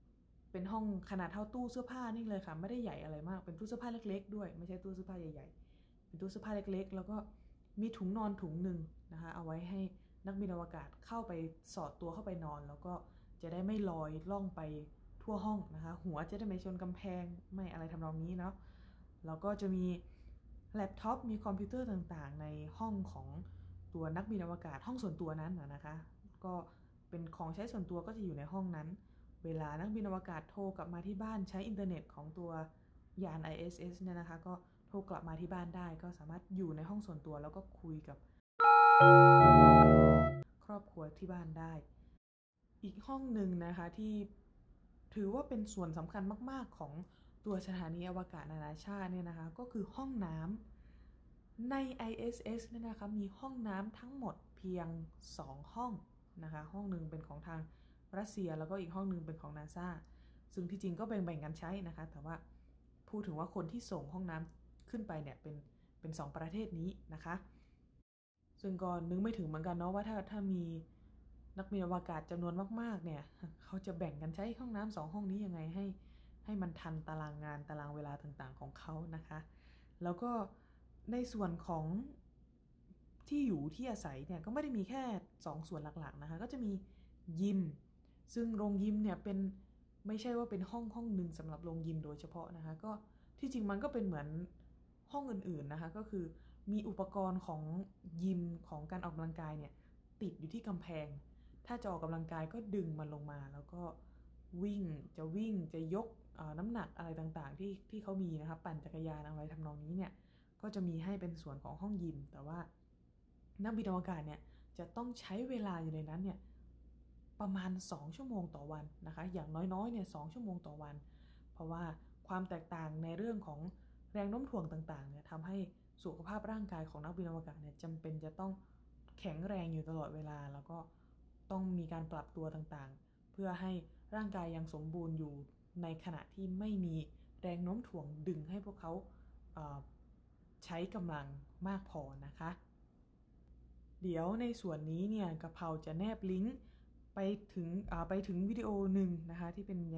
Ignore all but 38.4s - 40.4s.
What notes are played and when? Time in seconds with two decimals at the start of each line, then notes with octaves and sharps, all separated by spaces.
38.60 A#4 G#5 E6
39.00 C#3 F4
39.40 D#2 E5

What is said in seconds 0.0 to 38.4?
เป็นห้องขนาดเท่าตู้เสื้อผ้านี่เลยค่ะ ไม่ได้ใหญ่อะไรมาก เป็นตู้เสื้อผ้าเล็ก ๆ ด้วย ไม่ใช่ตู้เสื้อผ้าใหญ่ๆ เป็นตู้เสื้อผ้าเล็ก ๆ แล้วก็มีถุงนอนถุงหนึ่งนะคะ เอาไว้ให้นักบินอวกาศเข้าไปสอดตัวเข้าไปนอน แล้วก็จะได้ไม่ลอยล่องไปทั่วห้องนะคะ หัวจะได้ไม่ชนกำแพงไม่อะไรทำนองนี้เนาะแล้วก็จะมีแล็ปท็อปมีคอมพิวเตอร์ต่างๆ ในห้องของตัวนักบินอวกาศห้องส่วนตัวนั้นนะคะก็เป็นของใช้ส่วนตัวก็จะอยู่ในห้องนั้นเวลานักบินอวกาศโทรกลับมาที่บ้านใช้อินเทอร์เน็ตของตัว ยาน ISS เนี่ยนะคะ ก็ โทรกลับมาที่บ้านได้ ก็สามารถอยู่ในห้องส่วนตัว แล้วก็คุยกับ